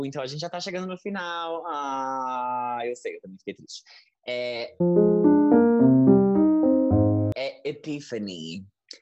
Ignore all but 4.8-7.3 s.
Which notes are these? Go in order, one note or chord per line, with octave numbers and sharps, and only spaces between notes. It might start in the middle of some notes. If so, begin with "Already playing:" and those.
Already playing: F3
G#3
D4
A#3
C3
G3
D#4
C4
G#2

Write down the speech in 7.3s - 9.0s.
é Epiphany,